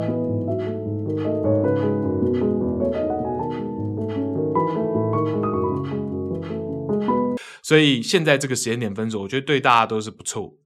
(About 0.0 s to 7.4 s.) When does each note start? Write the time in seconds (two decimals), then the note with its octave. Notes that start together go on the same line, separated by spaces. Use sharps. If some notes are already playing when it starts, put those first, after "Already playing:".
Already playing: A2 E3 D#5
0.08 B3
0.28 G#2
0.48 F#3 E5
0.66 A3
0.85 G#2
1.06 D#3
1.25 A3 D#5
1.44 G#2 C#5
1.63 C#3 B4
1.83 G#3
2.03 F#2
2.22 B2
2.41 G#3
2.61 E2
2.80 A3 C#5
2.94 D#5
2.99 D#4
3.10 F#5
3.20 B2 G#5
3.39 D#3 A5
3.58 G#3
3.78 G#2
3.97 A3
4.16 C#4
4.35 D#3
4.55 E3 B5
4.75 A3
4.95 A2
5.13 D#3 C#6
5.34 G#3
5.43 D#6
5.53 F#2 C#6
5.63 B5
5.72 C#3 C#6
5.91 G#3
6.11 F#2
6.30 E3
6.49 A3
6.69 C#3
6.89 G#3
7.08 B3 B5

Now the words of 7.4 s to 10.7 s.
所以现在这个时间点分手，我觉得对大家都是不错。